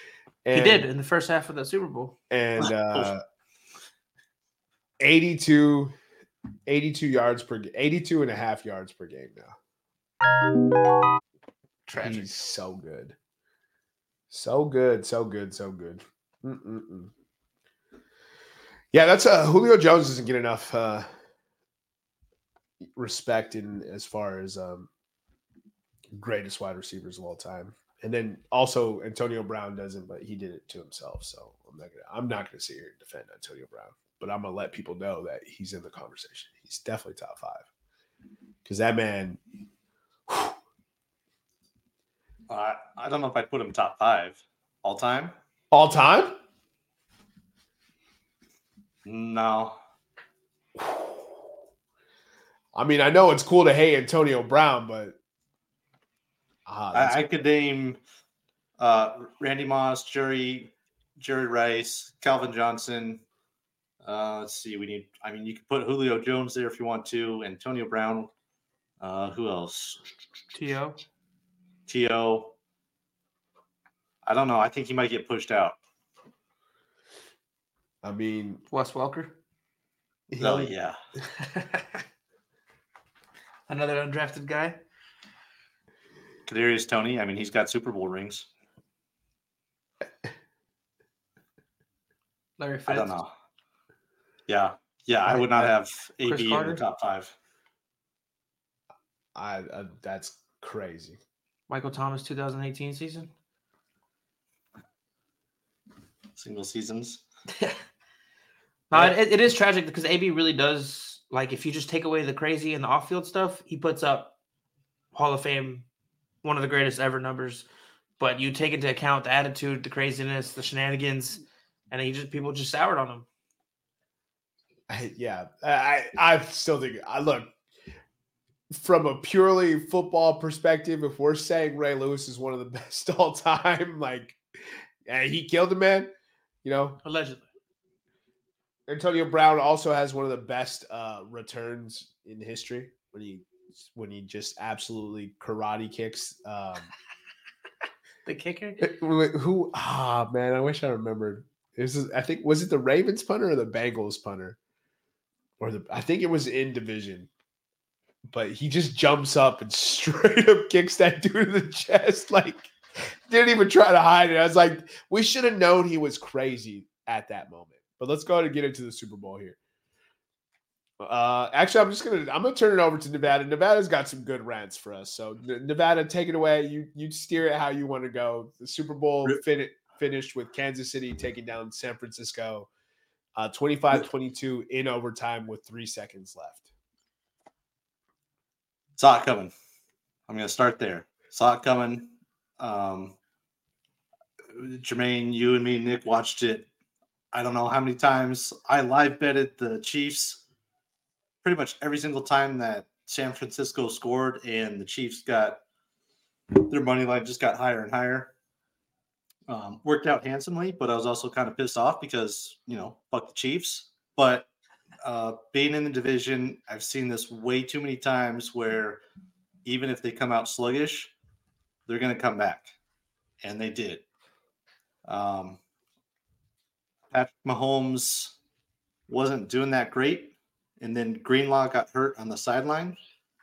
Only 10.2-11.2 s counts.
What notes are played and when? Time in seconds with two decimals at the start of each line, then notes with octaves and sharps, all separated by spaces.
10.21 C3 D#5 A#5 F6 G#6
10.42 D#4 G4
10.55 B3
10.72 B4 G#5
10.85 F#5 A5 C#6
11.03 B5 D#6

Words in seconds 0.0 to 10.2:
He did in the first half of the Super Bowl. and uh 82 82 yards per ga- 82 and a half yards per game now.